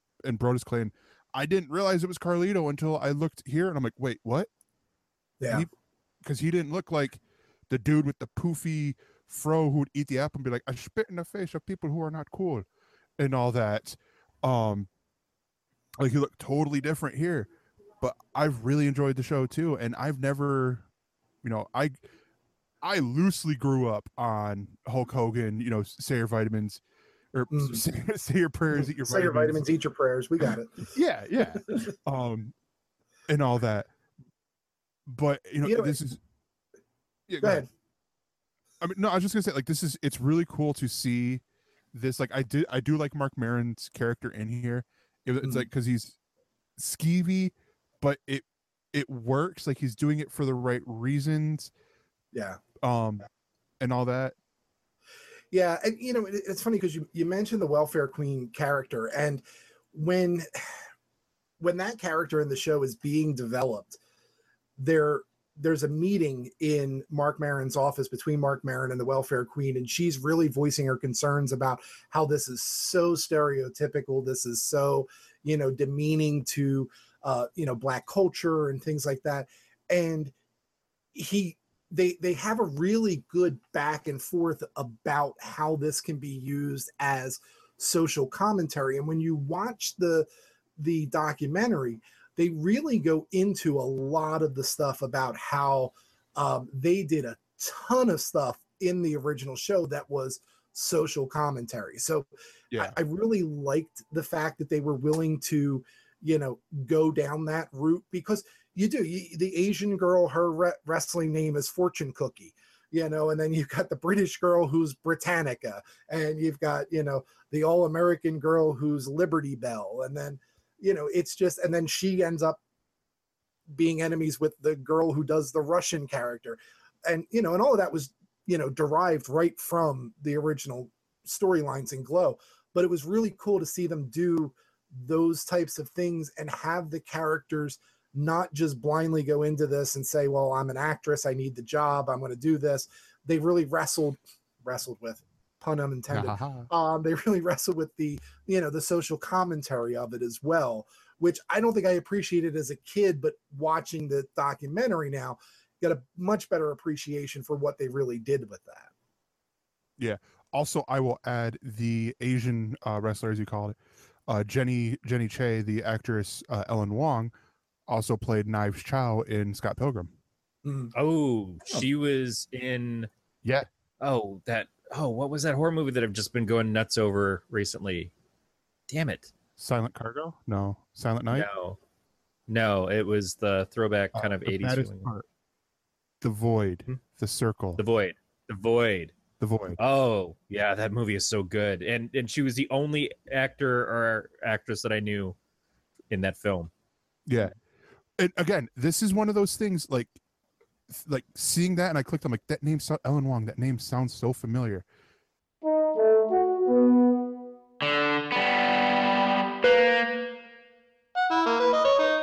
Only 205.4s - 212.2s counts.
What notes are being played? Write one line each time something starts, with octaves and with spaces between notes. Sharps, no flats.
D#4
A3
F#4
B3
D3
G3 B3
A#3 B4
F#5
E4
A#3
B4
D#5
C#5
D#4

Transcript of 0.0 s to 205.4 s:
and Brodus Clay, and I didn't realize it was Carlito until I looked here, and I'm like, wait, what? Yeah. Because he, didn't look like the dude with the poofy fro who would eat the apple and be like, I spit in the face of people who are not cool, and all that. Um, like he looked totally different here, but I've really enjoyed the show too, and I've never, you know, I. I loosely grew up on Hulk Hogan, you know, say your vitamins or Mm. say, say your prayers, eat your Say your vitamins, eat your prayers. We got it. yeah yeah um and all that but you know, You know, this is yeah, Go ahead. i mean no i was just gonna say like this is it's really cool to see this like i did i do like Marc Maron's character in here It- it's Mhm. like because he's skeevy but it it works like he's doing it for the right reasons Yeah. um and all that Yeah, and you know it, it's funny because you you mentioned the welfare queen character, and when when that character in the show is being developed, there there's a meeting in Marc Maron's office between Marc Maron and the welfare queen, and she's really voicing her concerns about how this is so stereotypical, this is so you know demeaning to uh, you know black culture and things like that, and he they they have a really good back and forth about how this can be used as social commentary. And when you watch the the documentary they really go into a lot of the stuff about how um, they did a ton of stuff in the original show that was social commentary. So yeah. I, I really liked the fact that they were willing to you know go down that route because you do you, the asian girl her re- wrestling name is fortune cookie you know and then you've got the british girl who's britannica and you've got you know the all-american girl who's liberty bell and then you know it's just and then she ends up being enemies with the girl who does the russian character and you know and all of that was you know derived right from the original storylines in glow but it was really cool to see them do those types of things and have the characters not just blindly go into this and say well i'm an actress i need the job i'm going to do this. They really wrestled wrestled with pun unintended um, they really wrestled with the you know the social commentary of it as well which i don't think i appreciated as a kid but watching the documentary now got a much better appreciation for what they really did with that. Yeah. also i will add the asian uh, wrestler as you called it uh, jenny jenny che the actress uh, ellen wong also played knives chow in scott pilgrim Mm. Oh, she was in. yeah Oh, that. Oh, what was that horror movie that I've just been going nuts over recently? Damn it! silent cargo no silent night No, no, it was the throwback kind Uh, of eighties part. the void Hmm? the circle The Void. The Void. The void Oh, yeah, that movie is so good. And and she was the only actor or actress that I knew in that film. Yeah. And again, this is one of those things like like seeing that and I clicked I'm like that name so- Ellen Wong that name sounds so familiar.